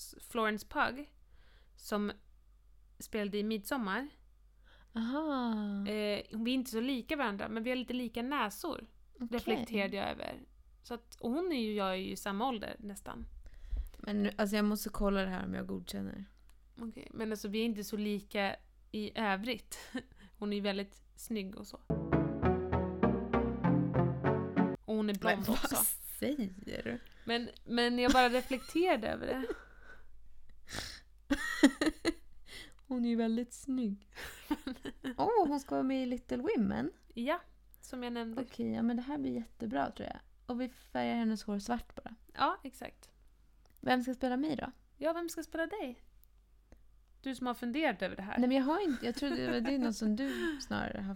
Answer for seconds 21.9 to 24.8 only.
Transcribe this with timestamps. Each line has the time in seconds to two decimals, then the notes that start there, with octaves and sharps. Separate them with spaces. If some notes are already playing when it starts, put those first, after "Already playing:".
Already playing: D2 C#3 E3 A3
22.12 D2 C#3 E3 A3
22.43 E2 B2 F#3
22.72 E2 B2 F#3
23.03 C2 B2 G3 A#3
23.33 C2 B2 G3 A#3
23.64 D2 C3 F3
23.94 D2 C3 F3
24.24 F#2 C#3 F#3 A3
24.57 C#3 F#3 A3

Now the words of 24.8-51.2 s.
Och hon är blond Men vad också. säger du? Men, men jag bara reflekterade över det. Hon är ju väldigt snygg. Åh, oh, hon ska vara med i Little Women. Ja, som jag nämnde. Okej, ja men det här blir jättebra tror jag. Och vi färgar hennes hår svart bara. Ja, exakt. Vem ska spela mig då? Ja, vem ska spela dig? Du som har funderat över det här. Nej men jag har inte, jag tror det, det är något som du snarare har